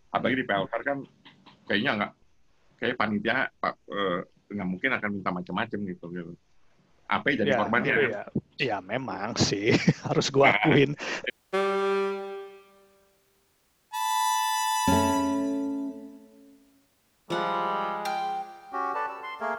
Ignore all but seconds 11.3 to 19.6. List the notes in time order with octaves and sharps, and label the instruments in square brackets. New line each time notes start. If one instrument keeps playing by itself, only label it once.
[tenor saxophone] G3
[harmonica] A5 B5
[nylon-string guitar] A3 C#4
[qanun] F3 F#5 [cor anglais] G3 [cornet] G#3
[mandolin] G5 F6
[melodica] C#4 F#4 G4
A4 B4 D5 A5
E6
C6
A3 A#3 G#4 A#4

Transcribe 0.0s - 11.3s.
apalagi di PLFR kan kayaknya nggak kayak panitia pak eh, nggak mungkin akan minta macam-macam gitu gitu apa jadi Ya, korbannya ya, ya memang sih harus gue akuin.